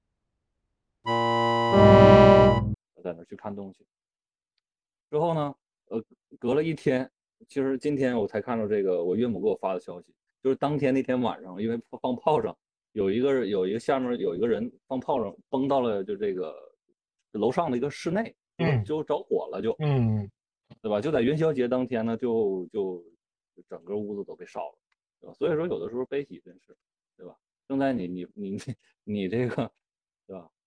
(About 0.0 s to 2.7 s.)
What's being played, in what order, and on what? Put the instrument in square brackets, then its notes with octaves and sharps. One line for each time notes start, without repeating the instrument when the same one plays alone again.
[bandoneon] A#2 B5
[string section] B1 G#2 [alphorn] G3 [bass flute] D#5